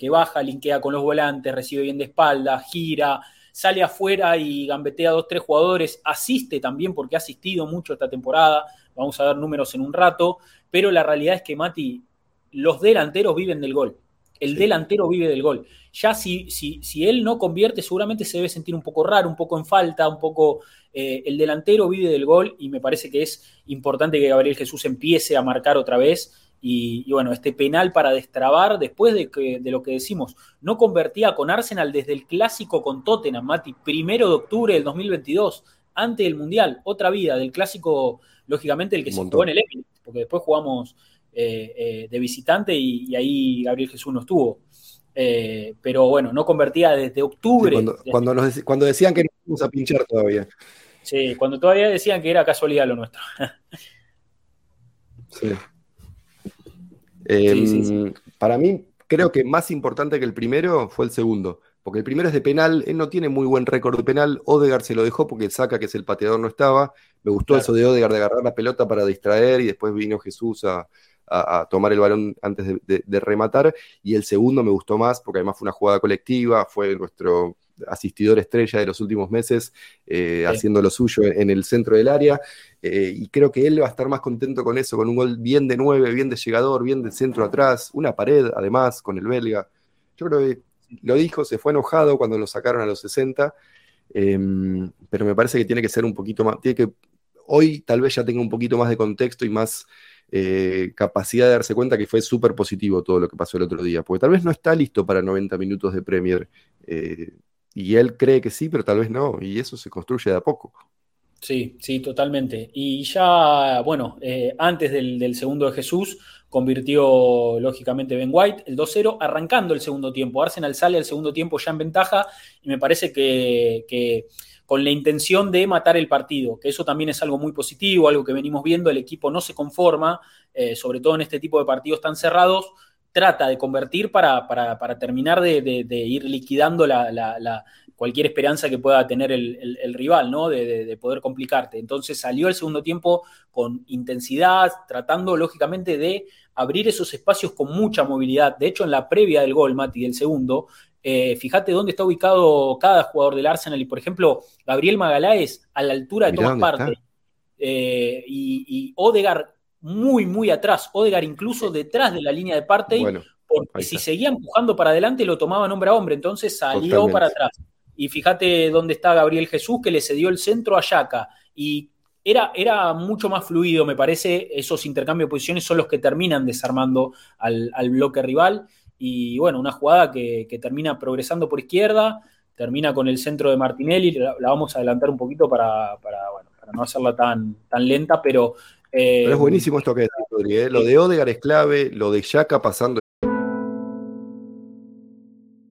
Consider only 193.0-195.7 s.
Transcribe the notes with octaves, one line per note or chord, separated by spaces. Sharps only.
A3 B3 C4 A4 B4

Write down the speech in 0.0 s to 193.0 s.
que baja, linkea con los volantes, recibe bien de espalda, gira, sale afuera y gambetea a dos, tres jugadores, asiste también porque ha asistido mucho esta temporada, vamos a ver números en un rato, pero la realidad es que Mati, los delanteros viven del gol, el delantero vive del gol. Ya si, si, si, él no convierte, seguramente se debe sentir un poco raro, un poco en falta, un poco... Eh, el delantero vive del gol y me parece que es importante que Gabriel Jesús empiece a marcar otra vez y, bueno, este penal para destrabar, después de, que, de lo que decimos, no convertía con Arsenal desde el clásico con Tottenham, Mati, primero de octubre del 2022, antes del Mundial, otra vida, del clásico, lógicamente, el que se jugó en el Emirates, porque después jugamos de visitante y, ahí Gabriel Jesús no estuvo. Eh, pero bueno, no convertía desde octubre. cuando, cuando, decían que no íbamos a pinchar todavía. Sí, cuando todavía decían que era casualidad lo nuestro. sí. Em, para mí, creo que más importante que el primero fue el segundo. Porque el primero es de penal, él no tiene muy buen récord de penal. Odegar se lo dejó porque saca que es el pateador, no estaba. Me gustó eso de Odegar de agarrar la pelota para distraer y después vino Jesús a, tomar el balón antes de, rematar. Y el segundo me gustó más porque además fue una jugada colectiva, fue nuestro asistidor estrella de los últimos meses, eh, haciendo lo suyo en el centro del área. Eh, y creo que él va a estar más contento con eso, con un gol bien de nueve, bien de llegador, bien del centro atrás, una pared además con el belga. Yo creo que lo dijo, se fue enojado cuando lo sacaron a los 60, em, pero me parece que tiene que ser un poquito más, tiene que, hoy tal vez ya tenga un poquito más de contexto y más eh, capacidad de darse cuenta que fue súper positivo todo lo que pasó el otro día, porque tal vez no está listo para 90 minutos de Premier. Y él cree que sí, pero tal vez no, y eso se construye de a poco. Sí, sí, totalmente. Y ya, bueno, eh, antes del, segundo de Jesús, convirtió lógicamente Ben White el 2-0, arrancando el segundo tiempo. Arsenal sale al segundo tiempo ya en ventaja y me parece que, con la intención de matar el partido, que eso también es algo muy positivo, algo que venimos viendo, el equipo no se conforma, eh, sobre todo en este tipo de partidos tan cerrados, trata de convertir para, terminar de, ir liquidando la, cualquier esperanza que pueda tener el, rival, ¿no? De, poder complicarte. Entonces salió el segundo tiempo con intensidad, tratando lógicamente de abrir esos espacios con mucha movilidad. De hecho, en la previa del gol, Mati, del segundo, eh, fíjate dónde está ubicado cada jugador del Arsenal y, por ejemplo, Gabriel Magaláes a la altura de todas partes. Eh, y, y Odegar muy, muy atrás. Odegar incluso detrás de la línea de parte, porque si seguía empujando para adelante lo tomaban hombre a hombre, entonces salió para atrás. Y fíjate dónde está Gabriel Jesús, que le cedió el centro a Yaka. Y era, era, mucho más fluido, me parece. Esos intercambios de posiciones son los que terminan desarmando al, bloque rival. Y bueno, una jugada que, termina progresando por izquierda, termina con el centro de Martinelli. La, vamos a adelantar un poquito para, para, no hacerla tan, tan lenta, pero pero es buenísimo esto que decís, ¿eh? Lo de Odegar es clave, lo de Yaka pasando